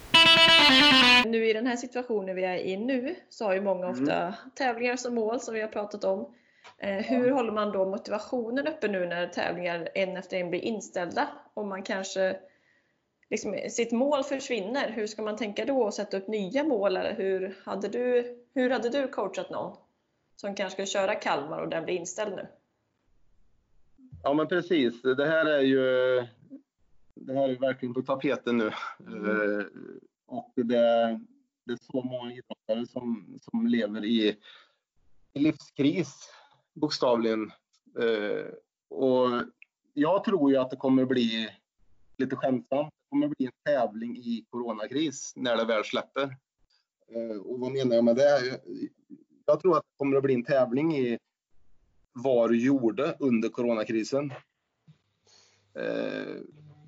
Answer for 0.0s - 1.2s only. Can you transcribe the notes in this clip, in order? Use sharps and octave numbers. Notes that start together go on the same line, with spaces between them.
E4
E4
E4
E4
D4
C4
D4
C4
B3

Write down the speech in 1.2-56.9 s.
nu i den här situationen vi är i nu så har ju många Mm. ofta tävlingar som mål som vi har pratat om. Eh, hur håller man då motivationen uppe nu när tävlingar en efter en blir inställda? Och man kanske liksom, sitt mål försvinner. Hur ska man tänka då och sätta upp nya mål? Eller hur, hade du, hur hade du coachat någon som kanske ska köra Kalmar och den blir inställd nu? Ja men precis. Det här är ju det här är verkligen på tapeten nu. Mm. Eh, och det, det är så många idrottare som, som lever i, i livskris, bokstavligen. Eh, och jag tror ju att det kommer bli lite skämtsamt. Det kommer bli en tävling i coronakris när det väl släpper. Eh, och vad menar jag med det? Jag tror att det kommer att bli en tävling i vad du gjorde under coronakrisen. Eh,